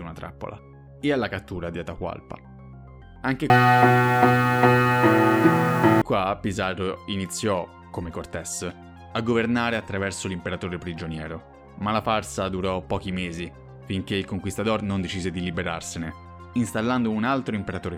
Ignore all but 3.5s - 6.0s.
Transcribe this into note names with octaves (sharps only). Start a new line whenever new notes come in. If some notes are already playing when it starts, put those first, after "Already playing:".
Already playing: B2 F#5
B2
B2
B2
A2
E3
A2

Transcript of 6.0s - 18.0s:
qua Pizarro iniziò, come Cortés, a governare attraverso l'imperatore prigioniero, ma la farsa durò pochi mesi, finché il conquistador non decise di liberarsene, installando un altro imperatore